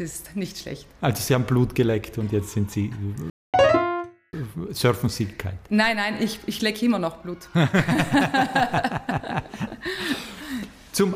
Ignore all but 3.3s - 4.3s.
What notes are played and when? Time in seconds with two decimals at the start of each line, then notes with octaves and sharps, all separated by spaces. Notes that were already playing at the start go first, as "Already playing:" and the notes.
3.54 F#5
3.59 C#5
3.64 D#5
3.69 E5
3.74 F4